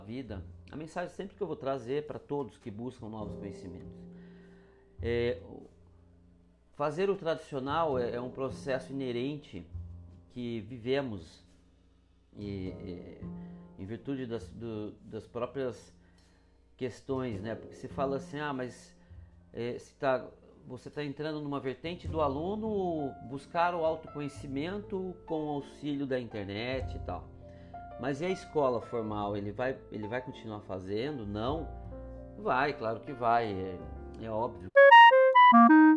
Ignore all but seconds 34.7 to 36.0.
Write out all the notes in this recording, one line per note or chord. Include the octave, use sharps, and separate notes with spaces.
C#5
A#5
C5
B5
A#3
D#4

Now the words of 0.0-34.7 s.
vida, a mensagem sempre que eu vou trazer para todos que buscam novos conhecimentos é fazer o tradicional é, é um processo inerente que vivemos e, e em virtude das, do, das próprias questões, né? Porque se fala assim, ah, mas é, se tá, você está entrando numa vertente do aluno buscar o autoconhecimento com o auxílio da internet e tal. Mas e a escola formal? Ele vai, ele vai continuar fazendo? Não? Vai, claro que vai. É, é óbvio